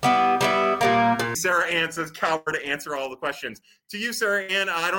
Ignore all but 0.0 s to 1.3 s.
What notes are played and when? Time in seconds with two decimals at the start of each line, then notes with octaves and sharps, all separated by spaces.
0.03 G3 B3 E4
0.41 G3 B3 E4
0.81 A#2 G3 A#3
1.19 A#2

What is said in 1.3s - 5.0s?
Sarah Ann says, "Coward to answer all the questions." To you, Sarah Ann, I don't